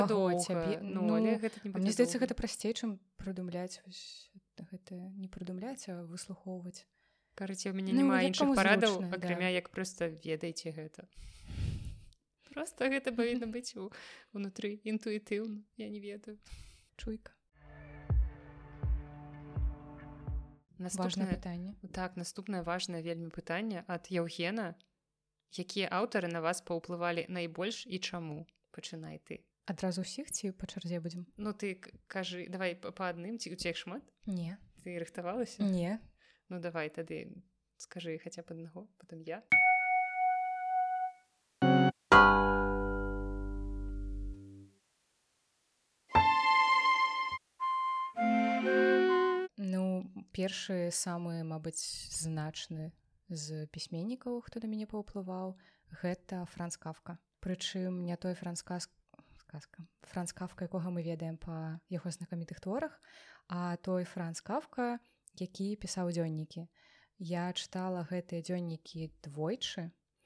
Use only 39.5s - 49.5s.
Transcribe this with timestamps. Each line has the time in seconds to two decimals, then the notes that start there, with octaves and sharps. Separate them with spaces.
39.52 F#5 C#7
41.62 C#3 F#3 C4 F#5
42.12 F#1 G2 B4 F#5 G#5 F6
46.15 A5 C6
47.60 C6
48.17 A3 C4 F5
48.65 F#4 C5
49.09 C6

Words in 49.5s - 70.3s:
Ну першы самы мабыць значны з пісьменнікаў хто да мяне паўплываў гэта франц кафка. Прычым не той францказ сказка франц кафка якога мы ведаем па яго знакамітых творах а той франц кафка які пісаў дзённікі я чытала гэтыя дзённікі двойчы